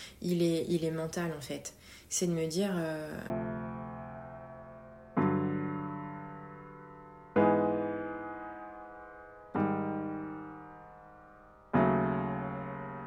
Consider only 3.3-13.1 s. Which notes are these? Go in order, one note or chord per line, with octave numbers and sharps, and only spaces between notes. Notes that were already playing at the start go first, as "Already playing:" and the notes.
Already playing: D2 C3 F3 A3
G2 D3 F#3
G#2 E3 G#3 B3
G#2 D#3 G3
D#2 C#3 F#3 A3